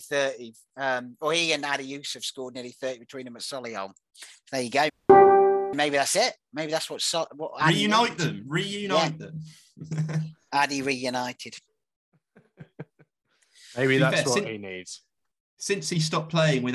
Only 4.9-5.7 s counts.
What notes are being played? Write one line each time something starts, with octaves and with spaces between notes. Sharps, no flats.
G4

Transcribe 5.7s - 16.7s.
Maybe that's it. Maybe that's what. So, what Reunite them. Reunite yeah. them. Adi reunited. Maybe that's what he needs since he stopped playing with